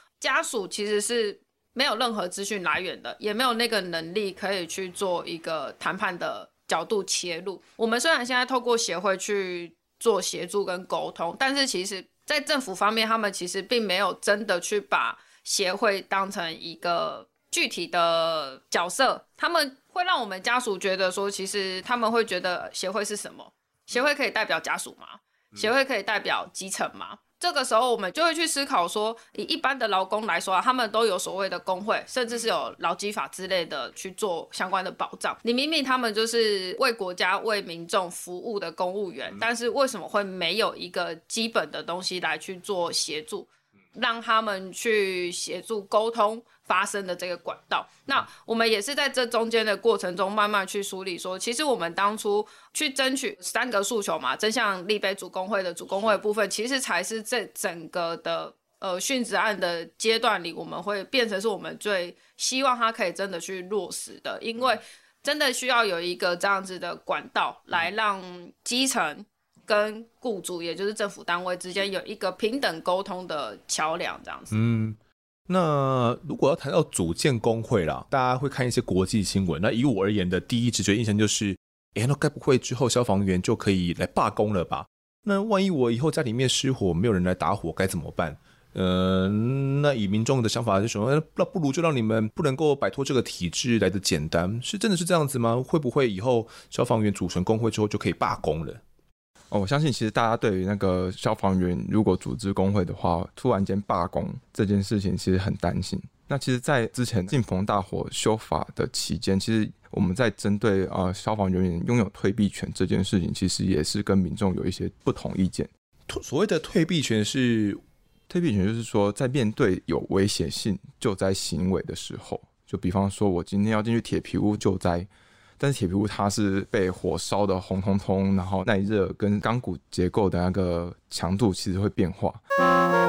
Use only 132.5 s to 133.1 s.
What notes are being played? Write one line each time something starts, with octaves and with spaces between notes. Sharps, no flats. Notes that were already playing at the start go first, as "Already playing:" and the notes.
Already playing: C#5
F3 C4
A#4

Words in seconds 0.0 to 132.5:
家属其实是。没有任何资讯来源的，也没有那个能力可以去做一个谈判的角度切入。我们虽然现在透过协会去做协助跟沟通，但是其实在政府方面，他们其实并没有真的去把协会当成一个具体的角色。他们会让我们家属觉得说，其实他们会觉得协会是什么？协会可以代表家属吗？协会可以代表基层吗？这个时候，我们就会去思考说，以一般的劳工来说啊，他们都有所谓的工会，甚至是有劳基法之类的去做相关的保障。你明明他们就是为国家、为民众服务的公务员，但是为什么会没有一个基本的东西来去做协助？让他们去协助沟通发生的这个管道。那我们也是在这中间的过程中，慢慢去梳理说，其实我们当初去争取三个诉求嘛，真相立碑主工会的主工会的部分，其实才是这整个的呃殉职案的阶段里，我们会变成是我们最希望他可以真的去落实的，因为真的需要有一个这样子的管道来让基层。跟雇主，也就是政府单位之间有一个平等沟通的桥梁，这样子。嗯，那如果要谈到组建工会啦，大家会看一些国际新闻。那以我而言的第一直觉印象就是，哎，那该不会之后消防员就可以来罢工了吧？那万一我以后家里面失火，没有人来打火，该怎么办？嗯、呃，那以民众的想法是什么？那不如就让你们不能够摆脱这个体制来的简单，是真的是这样子吗？会不会以后消防员组成工会之后就可以罢工了？哦，我相信其实大家对于那个消防员如果组织工会的话，突然间罢工这件事情其实很担心。那其实，在之前敬鹏大火修法的期间，其实我们在针对呃消防人员拥有退避权这件事情，其实也是跟民众有一些不同意见。所谓的退避权是退避权，就是说在面对有危险性救灾行为的时候，就比方说我今天要进去铁皮屋救灾。但是铁皮屋它是被火烧得红彤彤，然后耐热跟钢骨结构的那个强度其实会变化。